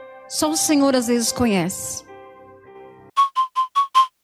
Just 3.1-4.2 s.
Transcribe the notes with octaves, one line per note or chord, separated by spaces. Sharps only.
C#6
C6
C6
C#6
C6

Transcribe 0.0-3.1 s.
Só o Senhor às vezes conhece.